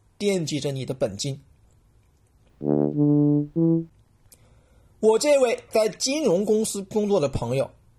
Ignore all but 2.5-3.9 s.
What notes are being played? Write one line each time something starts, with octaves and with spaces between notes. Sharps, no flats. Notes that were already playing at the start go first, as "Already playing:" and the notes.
D2
D3
E3